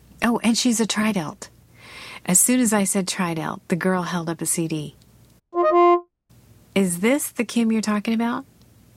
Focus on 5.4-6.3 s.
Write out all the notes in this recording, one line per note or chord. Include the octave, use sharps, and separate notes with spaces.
F4
D#5
F4